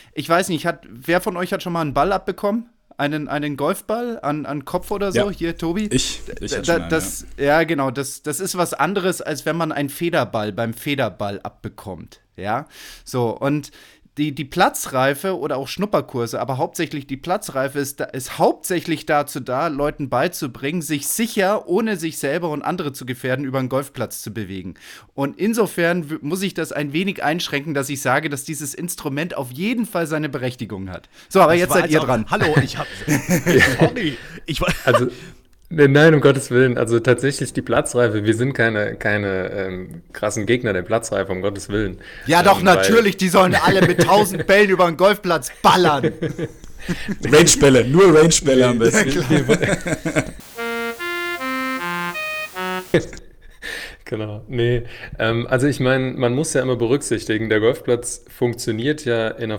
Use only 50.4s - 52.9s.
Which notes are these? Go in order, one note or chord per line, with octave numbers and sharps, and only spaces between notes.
A#3
F4
C4
F3
D#5
F#3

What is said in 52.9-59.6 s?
Genau. Nee, ähm, also ich meine, man muss ja immer berücksichtigen, der Golfplatz funktioniert ja in der